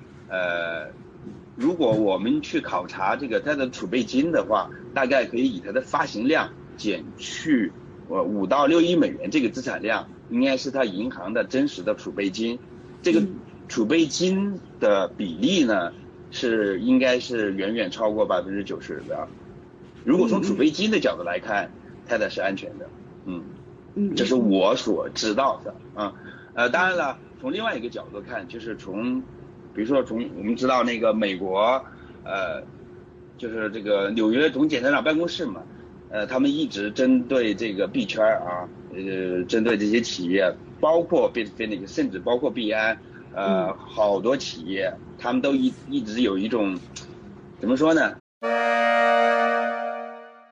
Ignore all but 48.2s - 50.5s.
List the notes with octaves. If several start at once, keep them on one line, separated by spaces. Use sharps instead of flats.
A#3 D5 D#5 F5 F#5